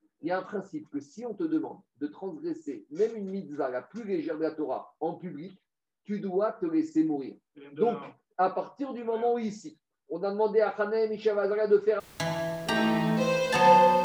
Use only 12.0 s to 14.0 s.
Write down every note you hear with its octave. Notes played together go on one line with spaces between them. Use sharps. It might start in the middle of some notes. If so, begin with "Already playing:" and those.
E3
E3 A3 D#4 G4 A#5
B4 C5
F#3 B3 A5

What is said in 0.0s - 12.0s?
il y a un principe que si on te demande de transgresser même une mitzvah la plus légère de la Torah en public, tu dois te laisser mourir. Donc, à partir du moment où ici, on a demandé à Hanem et Shavazara de faire